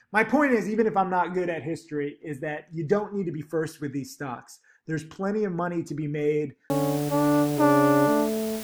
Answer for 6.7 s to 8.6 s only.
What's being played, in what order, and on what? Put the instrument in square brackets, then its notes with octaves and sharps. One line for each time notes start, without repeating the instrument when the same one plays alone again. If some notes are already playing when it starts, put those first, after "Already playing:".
Already playing: [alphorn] D3 [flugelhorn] C#4
[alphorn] D3 [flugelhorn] D4
[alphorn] C#3 [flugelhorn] D4
[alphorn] A3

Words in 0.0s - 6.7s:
My point is, even if I'm not good at history, is that you don't need to be first with these stocks. There's plenty of money to be made.